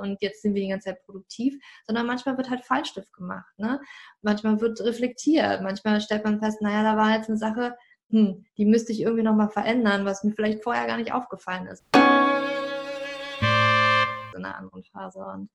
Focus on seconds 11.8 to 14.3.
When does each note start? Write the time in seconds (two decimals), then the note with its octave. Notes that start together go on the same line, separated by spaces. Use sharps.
11.94 D#3 B3 C#4
13.42 A2 C5 D5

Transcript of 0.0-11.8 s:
und jetzt sind wir die ganze Zeit produktiv, sondern manchmal wird halt Feinschliff gemacht. Ne? Manchmal wird reflektiert, manchmal stellt man fest, naja, da war jetzt eine Sache, hm, die müsste ich irgendwie nochmal verändern, was mir vielleicht vorher gar nicht aufgefallen ist